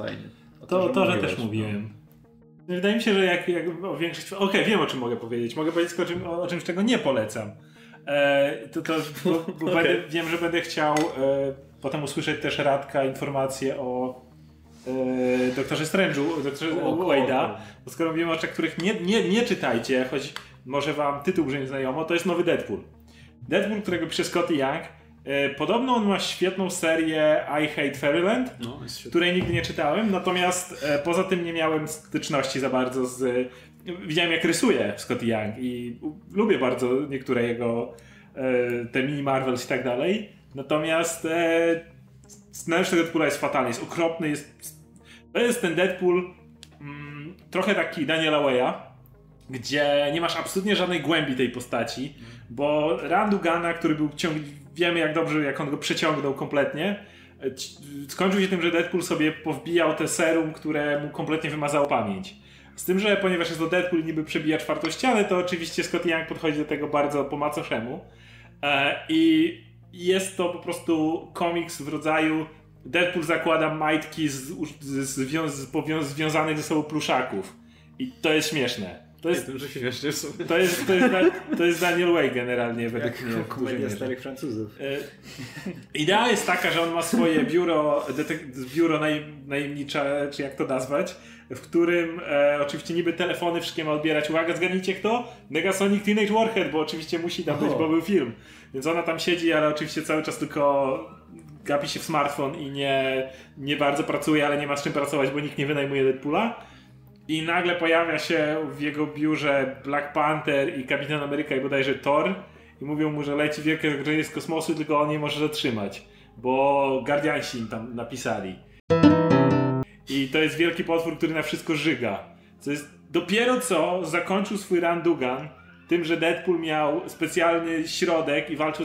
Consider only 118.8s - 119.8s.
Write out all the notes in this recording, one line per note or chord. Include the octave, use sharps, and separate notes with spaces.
E3
D4
D#4
C3 C#4
D4